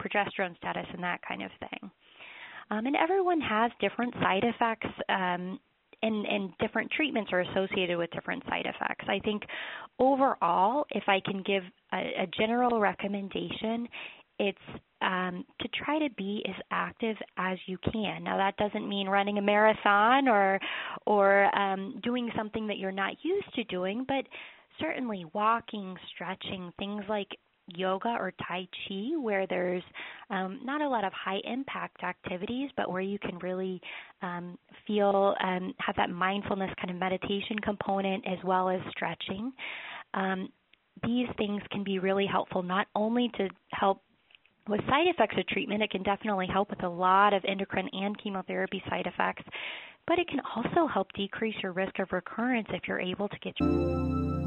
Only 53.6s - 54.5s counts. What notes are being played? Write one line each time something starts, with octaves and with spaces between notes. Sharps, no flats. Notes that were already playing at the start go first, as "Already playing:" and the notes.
Already playing: E2 D3 F3 C4 E6